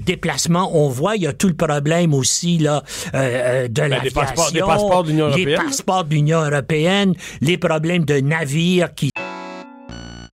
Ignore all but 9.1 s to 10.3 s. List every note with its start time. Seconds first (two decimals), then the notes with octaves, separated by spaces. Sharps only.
9.16 F#3 B3 C#4 E4 A5
9.89 A#1 F#6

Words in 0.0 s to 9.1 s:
déplacements. On voit, il y a tout le problème aussi là euh, de la Ben, des passeports- des passeports de l'Union les européenne. passeports de l'Union européenne, les problèmes de navires qui